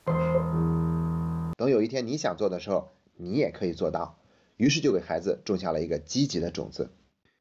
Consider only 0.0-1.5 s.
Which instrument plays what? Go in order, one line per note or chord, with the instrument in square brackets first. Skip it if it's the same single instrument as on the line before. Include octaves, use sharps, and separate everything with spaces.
[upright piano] E1 [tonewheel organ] C5
[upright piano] E2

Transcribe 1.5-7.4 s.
等有一天你想做的时候，你也可以做到。”于是就给孩子种下了一个积极的种子。